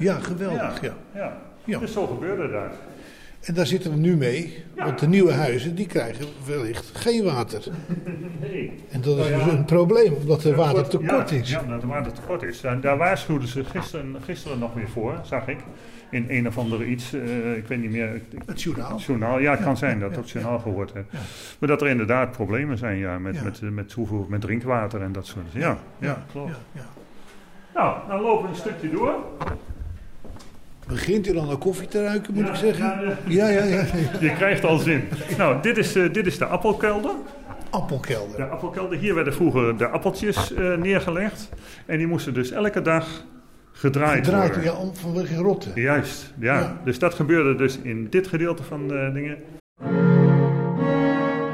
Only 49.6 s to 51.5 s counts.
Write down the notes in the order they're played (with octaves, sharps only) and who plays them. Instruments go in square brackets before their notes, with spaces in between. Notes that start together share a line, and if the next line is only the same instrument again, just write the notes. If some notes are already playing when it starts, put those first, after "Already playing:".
[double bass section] C#3 F3 A#3
D#3 A#3 C#4